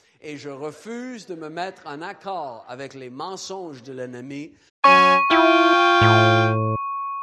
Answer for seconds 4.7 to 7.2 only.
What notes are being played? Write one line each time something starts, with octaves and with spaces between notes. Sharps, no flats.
F#3 C#4 G#5 C#6
E4 F4 G5
A2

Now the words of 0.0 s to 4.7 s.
et je refuse de me mettre en accord avec les mensonges de l'ennemi,